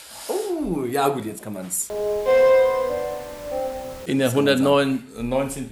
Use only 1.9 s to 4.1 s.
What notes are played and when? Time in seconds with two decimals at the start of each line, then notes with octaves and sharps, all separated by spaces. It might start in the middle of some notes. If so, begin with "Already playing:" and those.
Already playing: G#3
2.27 B3 C5
2.90 D4
3.52 C4